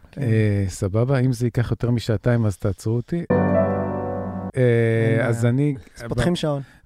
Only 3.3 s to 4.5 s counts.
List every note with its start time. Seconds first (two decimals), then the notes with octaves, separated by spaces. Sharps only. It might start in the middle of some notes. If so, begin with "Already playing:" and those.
Already playing: G1 G2 F#3 B3 D5
3.54 E5